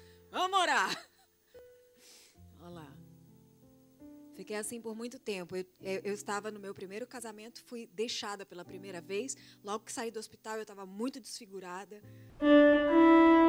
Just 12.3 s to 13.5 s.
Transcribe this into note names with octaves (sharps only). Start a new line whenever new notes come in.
D4
E4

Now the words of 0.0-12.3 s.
Vamos orar. Olha lá. Fiquei assim por muito tempo. Eu, eu, estava no meu primeiro casamento, fui deixada pela primeira vez. Logo que saí do hospital, eu estava muito desfigurada,